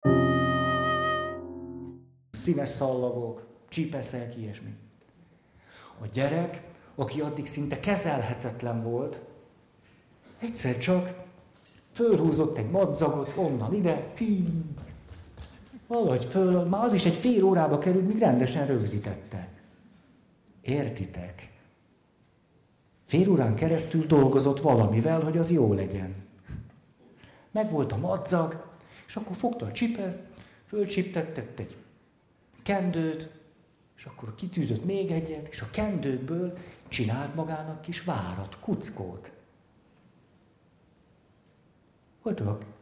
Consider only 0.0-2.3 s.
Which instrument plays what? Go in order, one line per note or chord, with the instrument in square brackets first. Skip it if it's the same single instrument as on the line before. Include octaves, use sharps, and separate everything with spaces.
[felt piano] F2 C3 C#4 [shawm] D#5